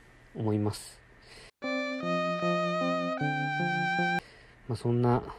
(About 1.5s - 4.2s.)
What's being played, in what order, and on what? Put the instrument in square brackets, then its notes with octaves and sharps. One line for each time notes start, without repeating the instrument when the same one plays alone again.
[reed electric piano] C4 [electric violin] D5
[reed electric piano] F3 [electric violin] D#5
[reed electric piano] F3 [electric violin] D#5
[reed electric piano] C4
[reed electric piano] D3 [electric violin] G5
[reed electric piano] F3
F3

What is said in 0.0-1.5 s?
思います。